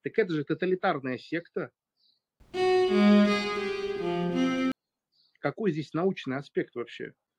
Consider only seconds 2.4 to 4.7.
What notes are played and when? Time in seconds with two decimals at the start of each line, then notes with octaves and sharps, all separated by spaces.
2.55 F#4
2.92 G#3
3.29 G#4
3.60 G4
4.00 F3
4.33 C4